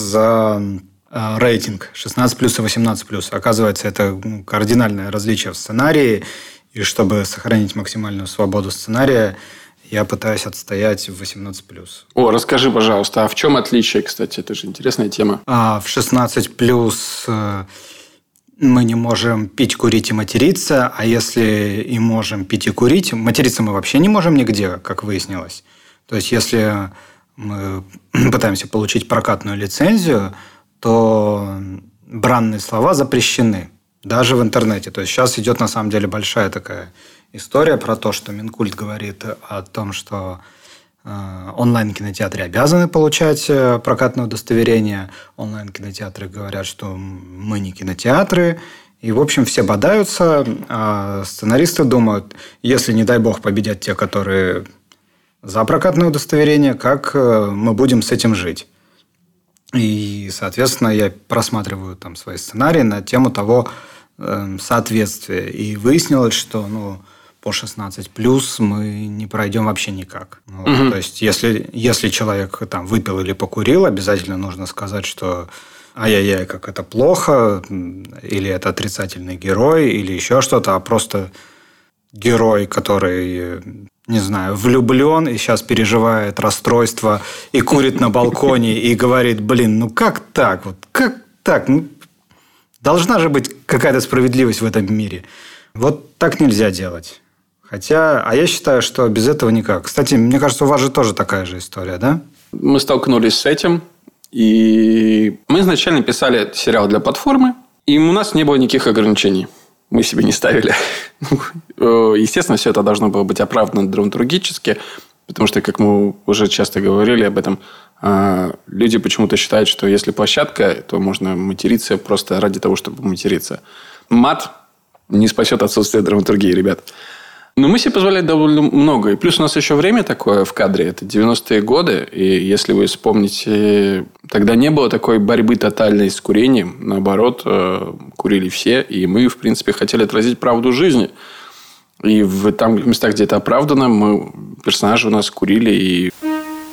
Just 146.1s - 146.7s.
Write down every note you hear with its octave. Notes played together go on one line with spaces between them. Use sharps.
D#4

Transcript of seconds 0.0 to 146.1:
за а, рейтинг 16 плюс и 18 плюс. Оказывается, это кардинальное различие в сценарии. И чтобы сохранить максимальную свободу сценария, я пытаюсь отстоять в 18 плюс. О, расскажи, пожалуйста, а в чем отличие, кстати? Это же интересная тема. А в 16 плюс э, мы не можем пить, курить и материться, а если и можем пить и курить, материться мы вообще не можем нигде, как выяснилось. То есть, если мы пытаемся получить прокатную лицензию, то бранные слова запрещены. Даже в интернете. То есть сейчас идет на самом деле большая такая история про то, что Минкульт говорит о том, что э, онлайн-кинотеатры обязаны получать э, прокатное удостоверение. Онлайн-кинотеатры говорят, что мы не кинотеатры. И, в общем, все бодаются, а сценаристы думают, если, не дай бог, победят те, которые за прокатное удостоверение, как э, мы будем с этим жить. И, соответственно, я просматриваю там свои сценарии на тему того соответствия. И выяснилось, что ну, по 16 плюс мы не пройдем вообще никак. Вот. Угу. То есть, если, если человек там выпил или покурил, обязательно нужно сказать, что ай-яй-яй, как это плохо, или это отрицательный герой, или еще что-то, а просто герой, который, не знаю, влюблен и сейчас переживает расстройство и курит на балконе и говорит, блин, ну как так? Вот как так? Ну, должна же быть какая-то справедливость в этом мире. Вот так нельзя делать. Хотя, а я считаю, что без этого никак. Кстати, мне кажется, у вас же тоже такая же история, да? Мы столкнулись с этим. И мы изначально писали сериал для платформы. И у нас не было никаких ограничений. Мы себе не ставили. Э, естественно, все это должно было быть оправдано драматургически. Потому что, как мы уже часто говорили об этом, э, люди почему-то считают, что если площадка, то можно материться просто ради того, чтобы материться. Мат не спасет отсутствие драматургии, ребят. Но мы себе позволяем довольно много. И плюс у нас еще время такое в кадре. Это 90-е годы. И если вы вспомните, тогда не было такой борьбы тотальной с курением. Наоборот, э, курили все. И мы, в принципе, хотели отразить правду жизни. И в там местах, где это оправдано, мы, персонажи у нас курили и